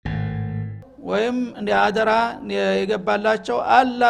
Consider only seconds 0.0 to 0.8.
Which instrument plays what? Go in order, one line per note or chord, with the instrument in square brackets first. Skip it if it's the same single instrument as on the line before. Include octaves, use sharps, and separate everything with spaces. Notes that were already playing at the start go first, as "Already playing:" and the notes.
[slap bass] G#1 A2